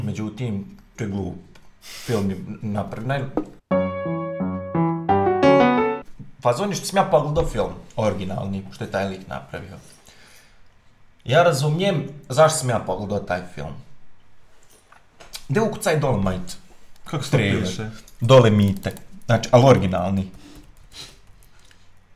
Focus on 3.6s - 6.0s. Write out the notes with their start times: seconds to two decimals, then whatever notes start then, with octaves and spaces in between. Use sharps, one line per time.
3.71 F#2 C#5
4.05 E3
4.40 F#2
4.75 E3
5.09 G2 G4
5.26 F#4
5.43 D3 F#3 C#4
5.60 B3
5.78 A4